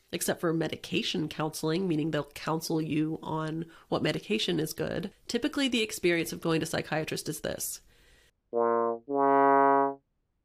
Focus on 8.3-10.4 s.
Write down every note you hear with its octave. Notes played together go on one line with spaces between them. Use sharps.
A#2
C#3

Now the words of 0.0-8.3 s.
except for medication counseling, meaning they'll counsel you on what medication is good. Typically, the experience of going to psychiatrist is this.